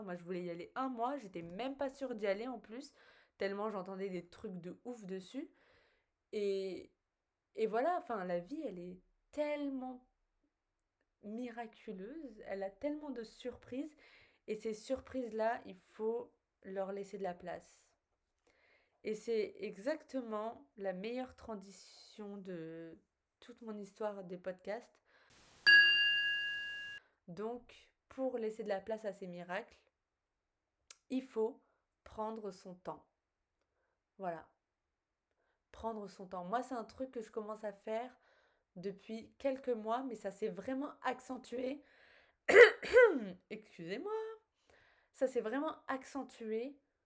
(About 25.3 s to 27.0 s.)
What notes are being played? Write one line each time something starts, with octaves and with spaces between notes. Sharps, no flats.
G#6 F7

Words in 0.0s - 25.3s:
Moi je voulais y aller un mois, j'étais même pas sûre d'y aller en plus, tellement j'entendais des trucs de ouf dessus. Et, voilà, enfin la vie elle est tellement miraculeuse, elle a tellement de surprises. Et ces surprises-là, il faut leur laisser de la place. Et c'est exactement la meilleure transition de toute mon histoire des podcasts.